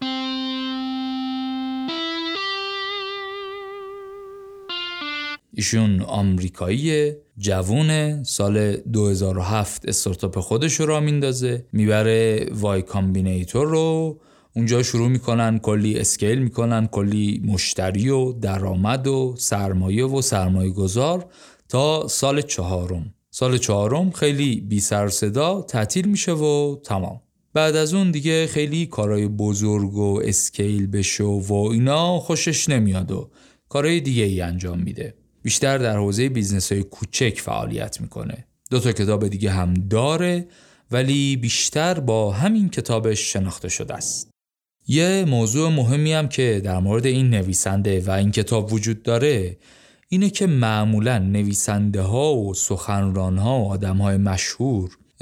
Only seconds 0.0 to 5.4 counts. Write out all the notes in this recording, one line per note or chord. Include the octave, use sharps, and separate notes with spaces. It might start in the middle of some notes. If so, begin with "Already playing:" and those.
C4
E4
G4
F4
D4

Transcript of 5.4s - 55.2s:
ایشون آمریکایی جوون سال 2007 استارتاپ خودش رو راه میندازه می‌بره Y Combinator رو. اونجا شروع می‌کنن کلی scale می‌کنن کلی مشتری و درآمد و سرمایه و سرمایه گذار تا سال چهارم. سال چهارم خیلی بی سر و صدا تعطیل میشه و تمام. بعد از اون دیگه خیلی کارهای بزرگ و scale بشه و اینا خوشش نمیاد و کارهای دیگه ای انجام میده. بیشتر در حوزه business های کوچک فعالیت می‌کنه. دو تا کتاب دیگه هم داره ولی بیشتر با همین کتابش شناخته شده است. یه موضوع مهمی هم که در مورد این نویسنده و این کتاب وجود داره اینه که معمولا نویسنده ها و سخنران ها و آدم های مشهور